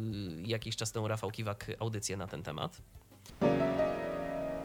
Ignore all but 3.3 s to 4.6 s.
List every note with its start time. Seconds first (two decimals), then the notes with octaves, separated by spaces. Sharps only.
3.42 E2 C#3 F#3 A#3 C#4 D5
3.60 E5
3.78 D#5